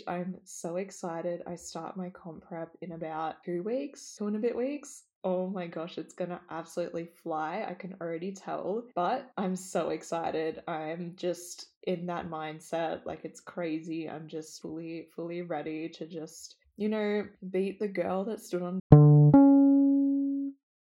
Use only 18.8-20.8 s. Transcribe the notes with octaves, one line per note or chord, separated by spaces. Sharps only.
D3
C#4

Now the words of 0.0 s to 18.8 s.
I'm so excited. I start my comp prep in about two weeks, two and a bit weeks. Oh my gosh, it's gonna absolutely fly. I can already tell. But I'm so excited. I'm just in that mindset. Like it's crazy. I'm just fully, fully ready to just, you know, beat the girl that stood on